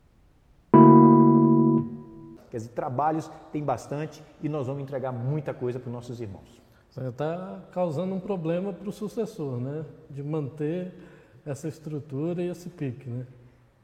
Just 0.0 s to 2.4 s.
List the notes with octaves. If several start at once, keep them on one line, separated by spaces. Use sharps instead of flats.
D3 A3 A#3 E4 F#4 B5